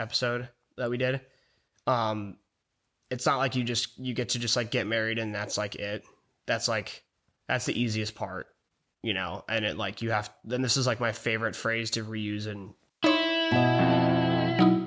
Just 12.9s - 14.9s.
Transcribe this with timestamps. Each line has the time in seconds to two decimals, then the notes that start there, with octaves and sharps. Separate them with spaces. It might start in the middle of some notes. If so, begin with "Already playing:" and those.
13.04 D#4 E4 C#5 C6
13.51 B2 D#5
13.79 F2
14.59 F#3 D#4 E4